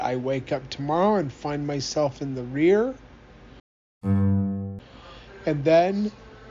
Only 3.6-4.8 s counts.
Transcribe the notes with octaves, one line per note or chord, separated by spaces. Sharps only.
G2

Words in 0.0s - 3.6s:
I wake up tomorrow and find myself in the rear.